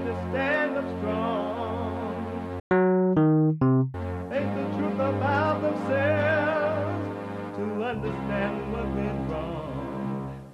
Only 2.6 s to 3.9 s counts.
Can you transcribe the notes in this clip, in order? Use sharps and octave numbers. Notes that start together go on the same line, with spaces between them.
F#3
D#3
C3